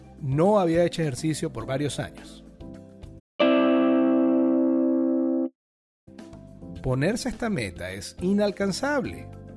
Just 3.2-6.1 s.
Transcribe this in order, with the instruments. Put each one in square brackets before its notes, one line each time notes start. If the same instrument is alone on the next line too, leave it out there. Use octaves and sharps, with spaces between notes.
[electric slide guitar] C4 E4 D5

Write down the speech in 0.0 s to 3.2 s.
no había hecho ejercicio por varios años.